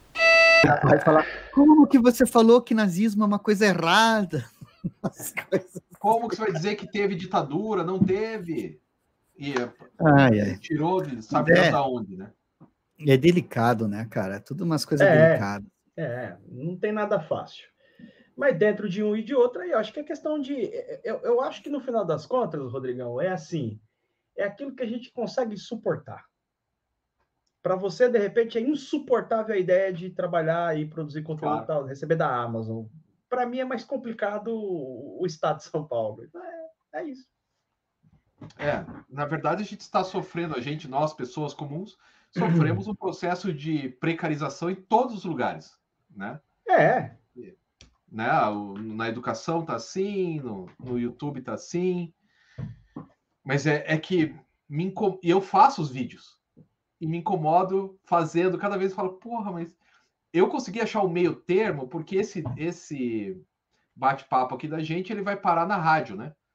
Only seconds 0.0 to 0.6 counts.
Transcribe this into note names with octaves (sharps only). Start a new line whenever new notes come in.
E5